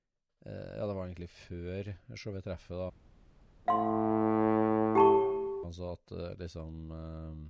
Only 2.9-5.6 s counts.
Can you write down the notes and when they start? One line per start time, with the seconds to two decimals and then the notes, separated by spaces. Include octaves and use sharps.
3.68 A2 F5 C6
4.95 G4 A5 C#6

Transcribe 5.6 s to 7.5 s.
Altså at eh, liksom